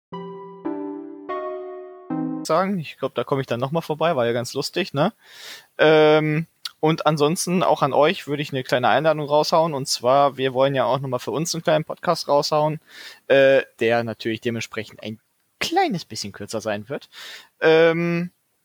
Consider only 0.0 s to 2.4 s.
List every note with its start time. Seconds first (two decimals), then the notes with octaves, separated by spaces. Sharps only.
0.12 F3 G4 B5
0.65 D4 E4 G4
1.29 F#4 D#5 F5 C#6
2.10 E3 C4 D#4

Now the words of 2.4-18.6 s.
sagen. Ich glaube, da komme ich dann nochmal vorbei, war ja ganz lustig, ne? Ähm, und ansonsten auch an euch würde ich eine kleine Einladung raushauen. Und zwar, wir wollen ja auch nochmal für uns einen kleinen Podcast raushauen, äh, der natürlich dementsprechend ein kleines bisschen kürzer sein wird. Ähm,